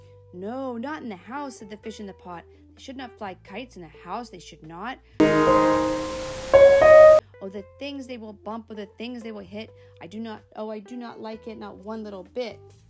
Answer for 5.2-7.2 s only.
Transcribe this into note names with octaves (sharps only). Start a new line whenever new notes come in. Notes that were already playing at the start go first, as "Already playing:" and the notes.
Already playing: D#3 G#3 D#4
C5
C#5
D#5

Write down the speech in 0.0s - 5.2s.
No, not in the house, said the fish in the pot. They should not fly kites in a house. They should not.